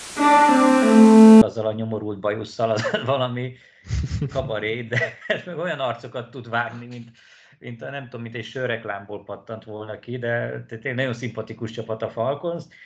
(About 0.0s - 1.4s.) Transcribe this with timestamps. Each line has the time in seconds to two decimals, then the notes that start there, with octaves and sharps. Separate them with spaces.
0.18 D4
0.51 C4
0.82 A3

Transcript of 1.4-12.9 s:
azzal a nyomorult bajusszal az valami kabaré, de ez meg olyan arcokat tud vágni, mint, mint nem tudom, mint egy sörreklámból pattant volna ki, de tényleg nagyon szimpatikus csapat a Falcons,